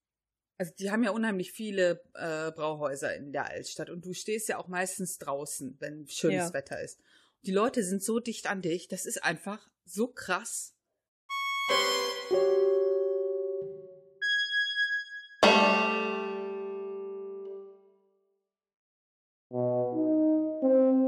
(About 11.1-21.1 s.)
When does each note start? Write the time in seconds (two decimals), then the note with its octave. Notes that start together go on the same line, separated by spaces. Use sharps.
11.30 C#6
11.70 C4 G4 B4 C#5 C6
12.31 F#4 G4 C#5
14.22 G#6
15.43 G3 A3
19.53 B2
19.94 D#4
20.63 C4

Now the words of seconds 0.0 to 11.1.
also die haben ja unheimlich viele äh, Brauhäuser in der Altstadt und du stehst ja auch meistens draußen, wenn schönes Ja. Wetter ist. Die Leute sind so dicht an dich, das ist einfach so krass.